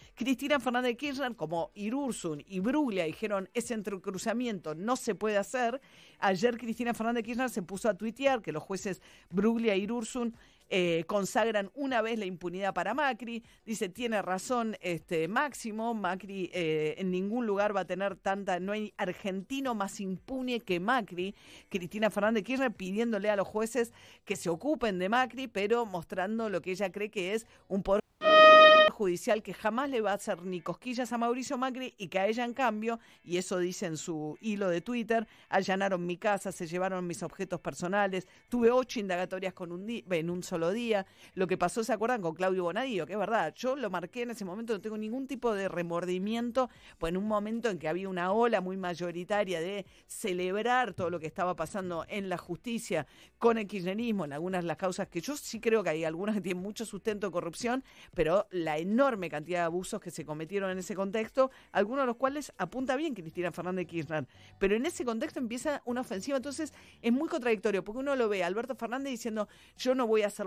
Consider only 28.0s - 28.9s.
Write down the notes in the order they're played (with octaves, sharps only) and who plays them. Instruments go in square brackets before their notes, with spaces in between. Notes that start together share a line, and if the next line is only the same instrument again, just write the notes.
[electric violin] D#5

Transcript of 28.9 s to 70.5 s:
judicial que jamás le va a hacer ni cosquillas a Mauricio Macri y que a ella en cambio, y eso dice en su hilo de Twitter, allanaron mi casa, se llevaron mis objetos personales, tuve ocho indagatorias con un en un solo día, lo que pasó, ¿se acuerdan? Con Claudio Bonadío, que es verdad, yo lo marqué en ese momento, no tengo ningún tipo de remordimiento, pues en un momento en que había una ola muy mayoritaria de celebrar todo lo que estaba pasando en la justicia con el kirchnerismo, en algunas de las causas que yo sí creo que hay algunas que tienen mucho sustento de corrupción, pero la enorme cantidad de abusos que se cometieron en ese contexto, algunos de los cuales apunta bien Cristina Fernández Kirchner, pero en ese contexto empieza una ofensiva, entonces es muy contradictorio, porque uno lo ve Alberto Fernández diciendo, yo no voy a hacer